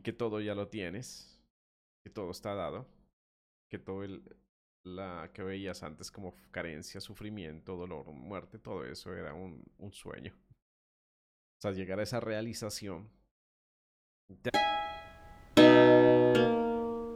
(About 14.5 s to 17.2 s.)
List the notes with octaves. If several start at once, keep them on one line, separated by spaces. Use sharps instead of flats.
E5 G#5
B2 D#4 E5
A#3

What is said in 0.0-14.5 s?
que todo ya lo tienes. Que todo está dado. Que todo el, la que veías antes como carencia, sufrimiento, dolor, muerte, todo eso era un, un sueño. O sea, llegar a esa realización te